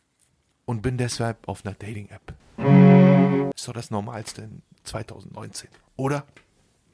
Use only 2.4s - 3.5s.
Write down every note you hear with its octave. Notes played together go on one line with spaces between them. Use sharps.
C#3 F#3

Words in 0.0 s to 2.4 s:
und bin deshalb auf einer Dating-App.